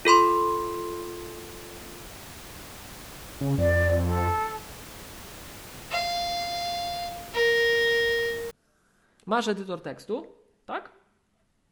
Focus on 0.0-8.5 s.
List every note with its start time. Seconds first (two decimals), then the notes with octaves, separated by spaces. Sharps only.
0.05 F4 A4 B5 C6
3.41 C#3
3.58 F2 D5
4.05 A4
5.91 F5
7.34 A#4